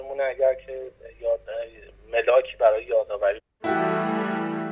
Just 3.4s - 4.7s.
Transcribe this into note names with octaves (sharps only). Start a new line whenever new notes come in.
E3 G3 A3 E4 F#4 G4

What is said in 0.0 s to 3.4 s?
میمونه اگر که یاد ملاکی برای یادآوری